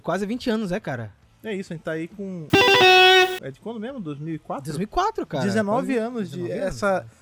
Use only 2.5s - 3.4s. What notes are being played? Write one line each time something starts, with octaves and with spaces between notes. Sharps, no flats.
G4
B4
G4
B4
F#4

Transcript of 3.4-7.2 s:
É de quando mesmo? 2004? 2004, cara. 19 Quase anos de. 19 essa, anos.